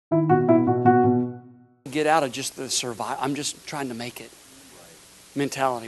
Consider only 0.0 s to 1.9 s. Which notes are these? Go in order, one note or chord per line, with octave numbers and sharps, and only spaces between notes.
D#3 E4
B2 F#4
B2 E4
B2 F#4
B2 F#4
B2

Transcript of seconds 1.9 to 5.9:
get out of just the survive. I'm just trying to make it mentality.